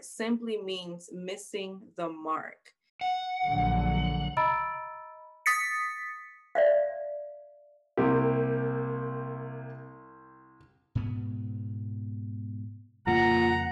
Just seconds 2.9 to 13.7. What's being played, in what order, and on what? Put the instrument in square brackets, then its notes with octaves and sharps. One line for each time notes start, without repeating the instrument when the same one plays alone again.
[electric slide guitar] F#5
[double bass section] A#1 D3 F#3
[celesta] D#5 A#5 B5 E6 A6 D7
[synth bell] D#6 A6 B6 C#7
[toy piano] D5 E5 F5
[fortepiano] C2 G4 [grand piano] C3 A#3
[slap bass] G#2 B2 B3
[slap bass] F2 C#3 G3 [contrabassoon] A#2 [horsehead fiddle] F#5 [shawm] A#5